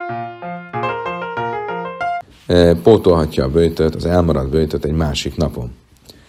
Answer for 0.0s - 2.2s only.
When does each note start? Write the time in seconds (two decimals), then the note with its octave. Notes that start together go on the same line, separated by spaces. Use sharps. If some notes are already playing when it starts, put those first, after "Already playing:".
Already playing: F4
0.09 A#2
0.42 F3
0.73 A#2 G#4
0.83 C5
0.89 A#4
1.05 F3 C5
1.22 A#4
1.37 A#2 A#4
1.53 G#4
1.68 F3 A#4
1.85 C5
2.01 F5